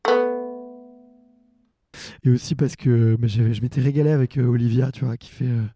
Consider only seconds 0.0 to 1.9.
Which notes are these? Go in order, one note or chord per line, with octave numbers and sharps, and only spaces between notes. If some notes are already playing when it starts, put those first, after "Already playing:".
A3 B3